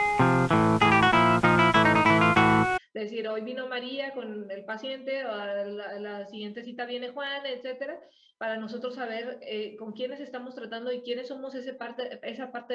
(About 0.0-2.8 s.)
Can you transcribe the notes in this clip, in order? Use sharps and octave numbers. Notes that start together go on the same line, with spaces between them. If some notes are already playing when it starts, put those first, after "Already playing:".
Already playing: G#4
C3 F3
A2 E3
A2 E3 G#4
G4
F#4
A#2 F3 E4
A#2 F3 D#4
E4
A2 E3 E4
D#4
D#4
A2 E3 E4
F4
A2 E3 F#4